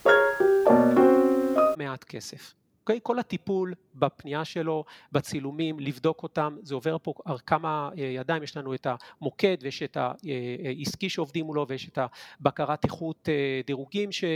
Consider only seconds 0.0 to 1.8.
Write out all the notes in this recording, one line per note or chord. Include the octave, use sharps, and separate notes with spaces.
G#4 C#5 A#5 F6 G#6
G4
B2 A#3 C#5 D5 A5
C4 C#4 F#4 C5 G5
D#5 D#6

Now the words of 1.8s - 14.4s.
מעט כסף. אוקיי? כל הטיפול בפנייה שלו, בצילומים, לבדוק אותם, זה עובר פה כמה אה, ידיים, יש לנו את המוקד ויש את העסקי שעובדים מולו ויש את הבקרת איכות אה, דירוגים ש,